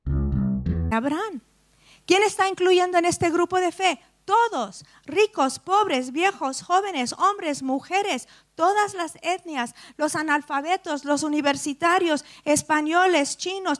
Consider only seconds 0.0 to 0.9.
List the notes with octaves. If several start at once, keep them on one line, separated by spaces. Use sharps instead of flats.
C#2
C2
E2